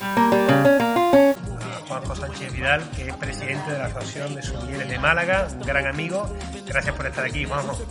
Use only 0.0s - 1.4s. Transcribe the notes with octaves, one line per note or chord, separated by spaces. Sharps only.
G3
A#3
G3
C#3
C#4
A#3
F4
C#4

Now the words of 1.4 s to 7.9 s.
a Juanjo Sánchez Vidal, que es presidente de la Asociación de Sumilleres de Málaga, un gran amigo. Gracias por estar aquí, Juanjo.